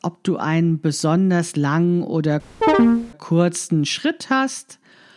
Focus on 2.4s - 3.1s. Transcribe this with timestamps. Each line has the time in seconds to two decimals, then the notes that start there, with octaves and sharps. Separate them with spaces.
2.61 A4
2.67 D#4
2.73 G4
2.79 A#3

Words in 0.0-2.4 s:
ob du einen besonders langen oder